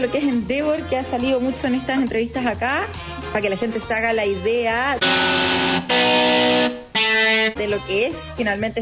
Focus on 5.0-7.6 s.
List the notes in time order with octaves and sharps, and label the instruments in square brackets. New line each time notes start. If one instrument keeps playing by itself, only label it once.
[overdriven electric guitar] F2 F#3
B3 D#4
A3